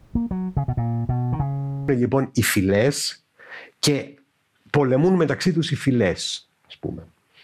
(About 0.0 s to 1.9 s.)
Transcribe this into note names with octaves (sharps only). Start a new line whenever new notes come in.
A#3
F#3
C#3
B2
A#2
B2
D#3
C#3